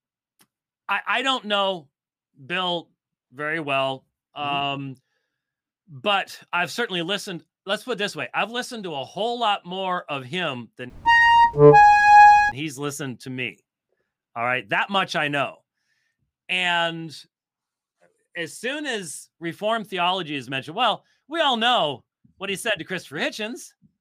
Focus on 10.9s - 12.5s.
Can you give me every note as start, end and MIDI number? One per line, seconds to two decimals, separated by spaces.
11.07 11.44 82
11.56 11.69 50
11.73 12.48 80